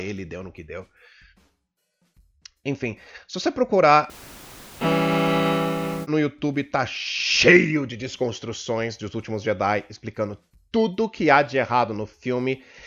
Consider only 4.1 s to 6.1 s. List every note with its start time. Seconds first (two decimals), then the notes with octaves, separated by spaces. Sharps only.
4.81 E3 G3 C#4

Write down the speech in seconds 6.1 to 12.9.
no YouTube, tá cheio de desconstruções dos últimos Jedi explicando tudo que há de errado no filme,